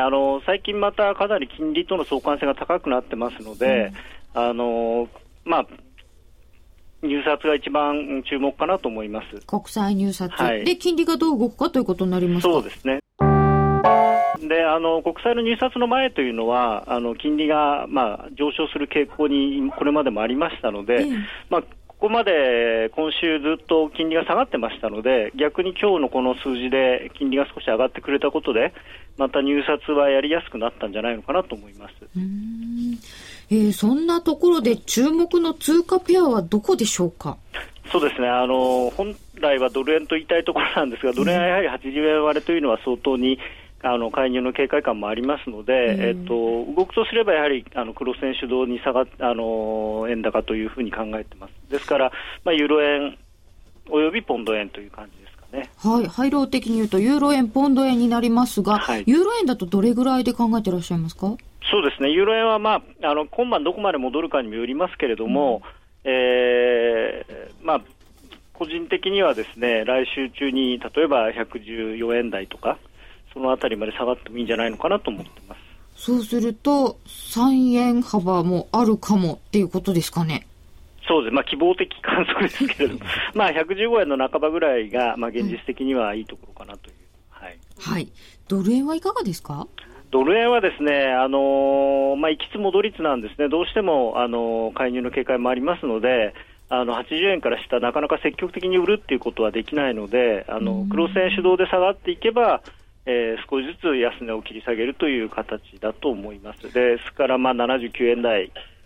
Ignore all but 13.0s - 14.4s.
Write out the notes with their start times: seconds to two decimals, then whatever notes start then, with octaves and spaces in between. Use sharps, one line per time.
13.21 D2 G4
13.84 A3 C#5 F5 F#5 A5 C#6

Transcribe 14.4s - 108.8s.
で、あの、国債の入札の前というのは、あの、金利が、まあ、上昇する傾向にこれまでもありましたので、ええ、まあ、ここまで今週ずっと金利が下がってましたので、逆に今日のこの数字で金利が少し上がってくれたことで、また入札はやりやすくなったんじゃないのかなと思います。えー、そんなところで注目の通貨ペアはどこでしょうか？そうですねあの本来はドル円と言いたいところなんですが、ドル円はやはり80円割れというのは相当に あの介入の警戒感もありますので、うん、えっと、動くとすればやはりあの黒線主導に下があの円高というふうに考えてます。ですから、まあ、ユーロ円およびポンド円という感じですかね。はい。配慮的に言うと、ユーロ円、ポンド円になりますが、はい、ユーロ円だとどれぐらいで考えていらっしゃいますか？そうですね。ユーロ円は、まあ、あの、今晩どこまで戻るかにもよりますけれども、うん、えー、まあ、個人的にはですね、来週中に例えば114円台とか、そのあたりまで下がってもいいんじゃないのかなと思ってます。そうすると、3円幅もあるかもっていうことですかね。そうです。まあ、希望的観測ですけれども、まあ、115円の半ばぐらいが、まあ、現実的にはいいところかなという。はい。はい。ドル円はいかがですか？ドル円はですね、あのー、まあ、行きつ戻りつなんですね。どうしても、あのー、介入の警戒もありますので、あの80円から下、なかなか積極的に売るっていうことはできないので、あの黒線主導で下がっていけば、えー、少しずつ安値を切り下げるという形だと思います。ですから、まあ、79円台